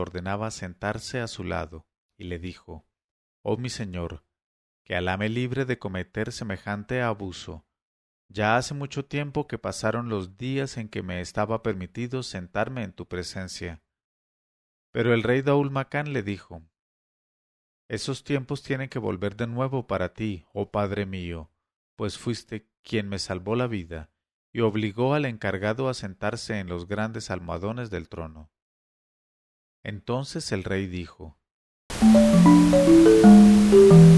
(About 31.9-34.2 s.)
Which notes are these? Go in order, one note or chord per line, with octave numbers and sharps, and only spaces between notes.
A3
D5
F3
D4
C#5
E4
A4
G#3
G4
E3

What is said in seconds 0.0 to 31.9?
ordenaba sentarse a su lado, y le dijo Oh mi señor, que Alá me libre de cometer semejante abuso. ya hace mucho tiempo que pasaron los días en que me estaba permitido sentarme en tu presencia. Pero el rey Daul Macán le dijo Esos tiempos tienen que volver de nuevo para ti, oh padre mío, pues fuiste quien me salvó la vida y obligó al encargado a sentarse en los grandes almohadones del trono. Entonces el rey dijo